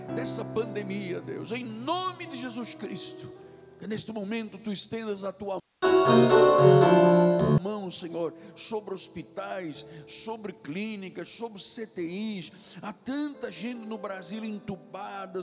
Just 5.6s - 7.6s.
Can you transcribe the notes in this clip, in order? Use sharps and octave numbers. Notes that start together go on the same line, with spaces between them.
C#4 E4 F#4
C3 A#3 D#4 D#6
C4 D4 F#4 A4 D5
C#3 F#3
F3 D4 E4
D2